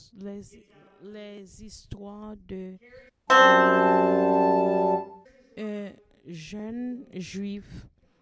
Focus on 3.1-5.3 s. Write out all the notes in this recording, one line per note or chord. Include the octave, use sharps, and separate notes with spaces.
F#2 G3 C4 A5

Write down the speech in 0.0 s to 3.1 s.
les, histoires de